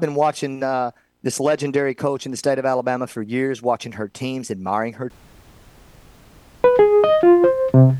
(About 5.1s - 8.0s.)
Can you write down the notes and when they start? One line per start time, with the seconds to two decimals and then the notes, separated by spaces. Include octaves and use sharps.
6.64 B4
6.79 G#4
7.04 D#5
7.23 F4
7.44 C5
7.74 C3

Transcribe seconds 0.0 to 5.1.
been watching uh,– this legendary coach in the state of Alabama for years, watching her teams, admiring her